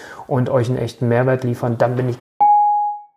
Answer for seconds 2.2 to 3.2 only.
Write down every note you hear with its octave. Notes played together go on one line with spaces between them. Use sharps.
G#5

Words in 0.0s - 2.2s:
und euch einen echten Mehrwert liefern. Dann bin ich